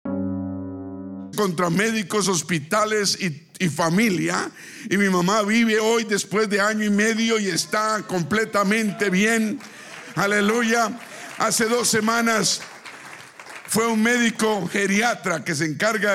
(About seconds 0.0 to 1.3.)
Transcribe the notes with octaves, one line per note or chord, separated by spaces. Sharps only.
G2 C#4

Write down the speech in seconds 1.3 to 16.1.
contra médicos, hospitales y, familia. Y mi mamá vive hoy después de año y medio y está completamente bien. Aleluya. Hace dos semanas fue un médico geriatra que se encarga